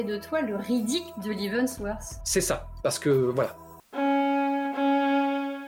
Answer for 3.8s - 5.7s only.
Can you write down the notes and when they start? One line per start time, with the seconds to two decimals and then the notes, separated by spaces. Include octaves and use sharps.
3.94 C#4
4.74 C#4